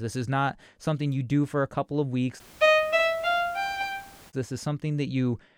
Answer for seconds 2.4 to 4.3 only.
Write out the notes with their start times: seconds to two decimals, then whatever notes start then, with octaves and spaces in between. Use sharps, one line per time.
2.61 D#5
2.93 E5
3.24 F5
3.56 G5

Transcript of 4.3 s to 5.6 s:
This is something that you